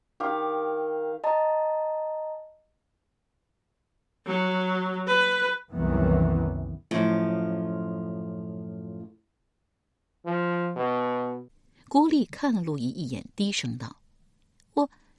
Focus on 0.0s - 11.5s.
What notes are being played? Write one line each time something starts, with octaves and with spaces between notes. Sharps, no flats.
D#3 G4 F5
D#5 A5 A#5
F#3
B4
C2 F#2 D#3 E3 B3
F#2 A2 F3 F4
F3
B2